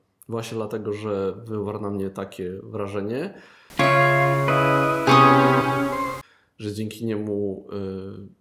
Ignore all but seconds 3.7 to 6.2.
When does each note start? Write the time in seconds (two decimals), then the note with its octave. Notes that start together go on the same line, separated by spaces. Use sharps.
3.79 C#3 F4 C#5 E5
4.48 E4 B4 D#5
5.07 C3 B3 C#4 G4 G#4 C#6 D#6
5.92 C5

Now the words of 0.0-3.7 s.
Właśnie dlatego, że wywarł na mnie takie wrażenie,